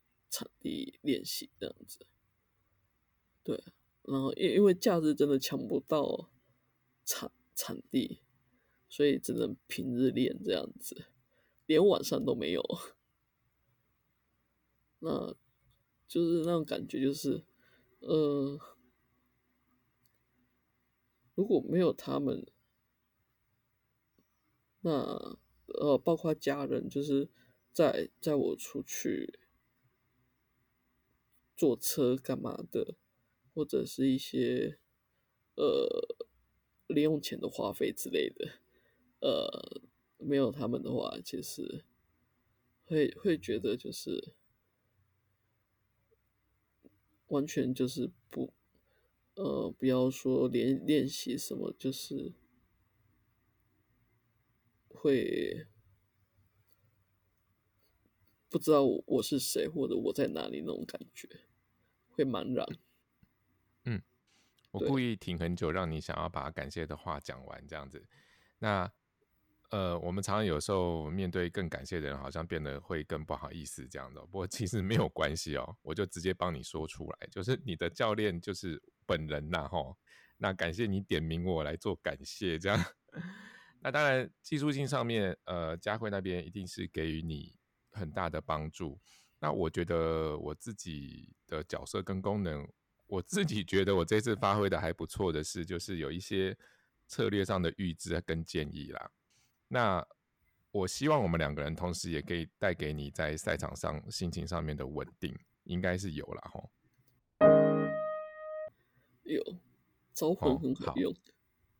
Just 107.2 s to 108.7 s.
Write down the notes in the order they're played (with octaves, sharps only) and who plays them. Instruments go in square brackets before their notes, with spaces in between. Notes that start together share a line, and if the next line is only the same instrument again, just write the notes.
[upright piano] D#3 G#3 C#4 D#5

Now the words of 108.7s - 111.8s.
有招魂很好用，